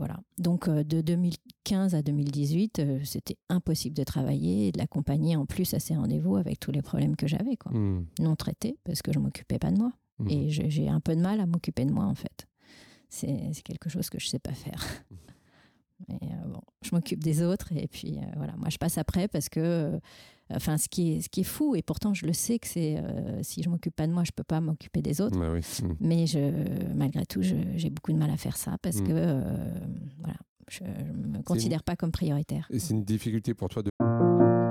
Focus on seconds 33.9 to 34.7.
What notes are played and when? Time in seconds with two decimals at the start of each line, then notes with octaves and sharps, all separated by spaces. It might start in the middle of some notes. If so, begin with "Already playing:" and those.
34.00 A#2
34.20 F3
34.40 A#2